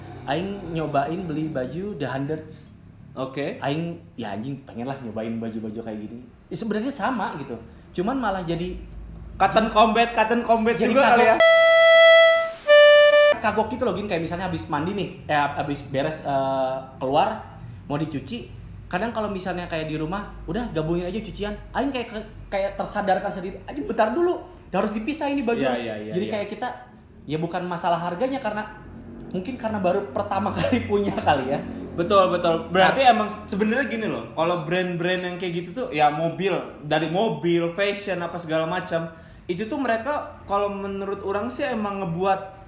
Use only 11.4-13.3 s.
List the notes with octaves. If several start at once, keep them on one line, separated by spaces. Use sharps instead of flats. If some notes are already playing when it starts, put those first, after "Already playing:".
Already playing: E5
D5
D5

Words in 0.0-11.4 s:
aing nyobain beli baju The Hundreds Oke. aing ya anjing pengen lah nyobain baju-baju kayak gini ya, sebenarnya sama gitu cuman malah jadi Cotton combat, cotton combat jadi juga kagok, kali ya.